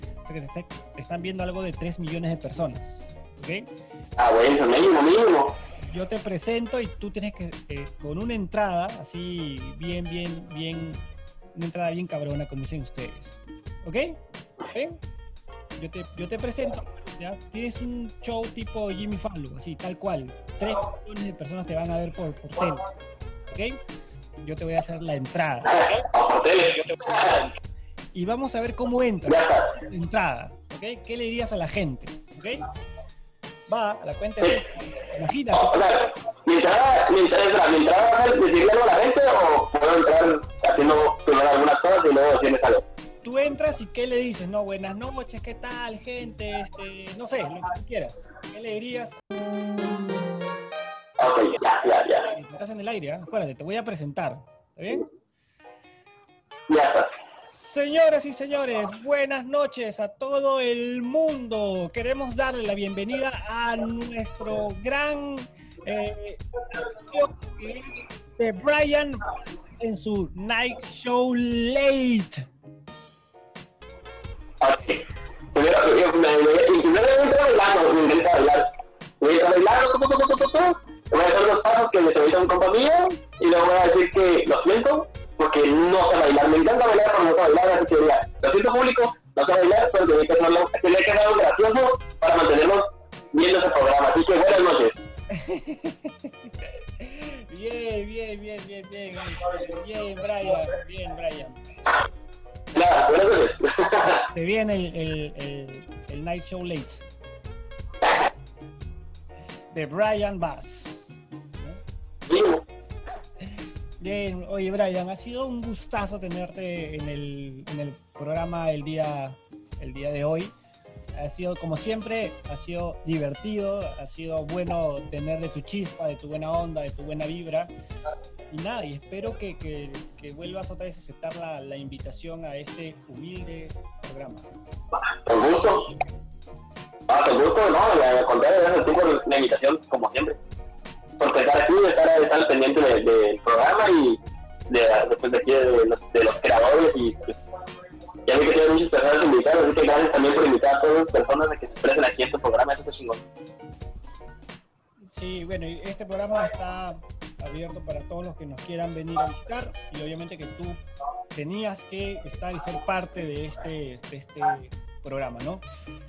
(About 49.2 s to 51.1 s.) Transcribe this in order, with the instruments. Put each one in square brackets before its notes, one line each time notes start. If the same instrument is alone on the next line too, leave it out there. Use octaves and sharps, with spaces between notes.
[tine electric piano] G#3 [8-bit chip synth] G4
[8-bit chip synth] G4
[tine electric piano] G3 [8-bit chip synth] F4 G#4
[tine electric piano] F3 [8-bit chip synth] G4 A#4
[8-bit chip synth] A#4 C#5
D#5 G5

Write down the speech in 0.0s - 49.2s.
o sea que te, está- te están viendo algo de 3 millones de personas. ¿Ok? Ah, bueno, mínimo, mínimo. Yo te presento y tú tienes que, eh, con una entrada, así, bien, bien, bien, una entrada bien cabrona, como dicen ustedes. ¿Ok? ¿Ok? Yo te, yo te presento, ¿ya? Tienes un show tipo Jimmy Fallon, así, tal cual. Tres millones de personas te van a ver por, por tele. ¿Ok? Yo te voy a hacer la entrada. Y vamos a ver cómo entra. La entrada. ¿Ok? ¿Qué le dirías a la gente? ¿Ok? Va a la cuenta de... Imagínate. O sea, mi entrada, mi entrada, entra- mi entrada va a ser decirle algo a la gente o puedo entrar haciendo primero algunas cosas y luego decirles algo. tú entras y qué le dices, no, buenas noches, ¿qué tal, gente? Este, no sé, lo que tú quieras. ¿Qué le dirías?